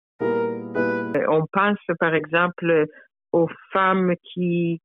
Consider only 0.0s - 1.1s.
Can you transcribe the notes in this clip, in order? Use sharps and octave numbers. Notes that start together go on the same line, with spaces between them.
A#2 G3 B3 E4 G#4 A#4
A#2 G3 B3 E4 G#4 B4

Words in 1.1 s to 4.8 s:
On pense par exemple aux femmes qui